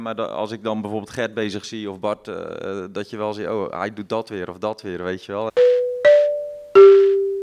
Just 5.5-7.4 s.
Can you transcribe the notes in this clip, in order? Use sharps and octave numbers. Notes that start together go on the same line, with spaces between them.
B4
D5
G4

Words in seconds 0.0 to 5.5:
Maar als ik dan bijvoorbeeld Gert bezig zie of Bart, eh, dat je wel ziet, oh, hij doet dat weer of dat weer, weet je wel.